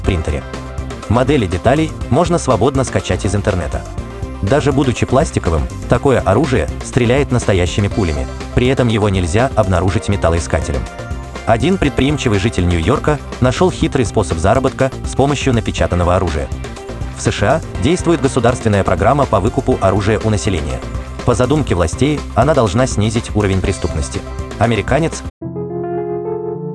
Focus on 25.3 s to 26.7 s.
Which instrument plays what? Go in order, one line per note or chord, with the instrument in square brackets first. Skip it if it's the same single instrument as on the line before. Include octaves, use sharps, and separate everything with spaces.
[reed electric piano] F2 C3 F3 E4
G#4
F4
F4
G#4
A4
D3 F3